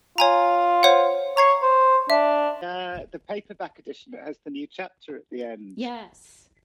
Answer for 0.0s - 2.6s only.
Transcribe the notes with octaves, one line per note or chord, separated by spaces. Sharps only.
F4 C#5 G#5 A#5
C5 C#5 F#5
C#5 A#5 G#6 C7
C5
D4 E5